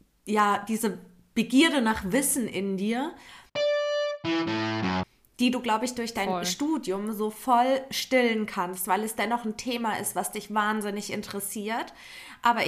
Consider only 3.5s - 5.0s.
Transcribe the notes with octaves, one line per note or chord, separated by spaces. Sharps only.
D5
E3
A2
F#2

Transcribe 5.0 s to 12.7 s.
die du, glaube ich, durch dein voll. Studium so voll stillen kannst, weil es dennoch ein Thema ist, was dich wahnsinnig interessiert. Aber